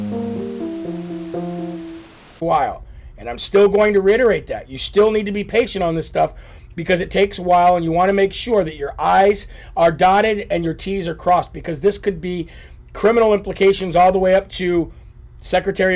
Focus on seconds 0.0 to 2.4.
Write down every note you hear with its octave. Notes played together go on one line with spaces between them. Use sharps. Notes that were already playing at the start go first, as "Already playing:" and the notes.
Already playing: G#2
A#3
G3
E4
F3
E4
F3
E4